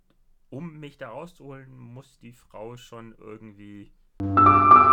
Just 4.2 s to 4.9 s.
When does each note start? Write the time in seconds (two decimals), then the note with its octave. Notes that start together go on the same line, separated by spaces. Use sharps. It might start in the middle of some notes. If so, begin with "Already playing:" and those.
Already playing: G2
4.37 E6
4.46 D6
4.71 D6
4.76 E6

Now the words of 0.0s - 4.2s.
um mich da rauszuholen, muss die Frau schon irgendwie,